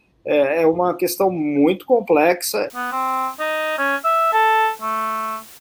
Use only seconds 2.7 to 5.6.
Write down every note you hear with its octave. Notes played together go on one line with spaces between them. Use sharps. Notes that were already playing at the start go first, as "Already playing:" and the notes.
B3
C4
D#4
C#4
E5
A4
A3